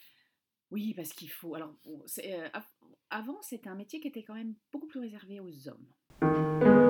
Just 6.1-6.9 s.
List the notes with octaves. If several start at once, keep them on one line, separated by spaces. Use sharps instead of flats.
D#3
G#3 B3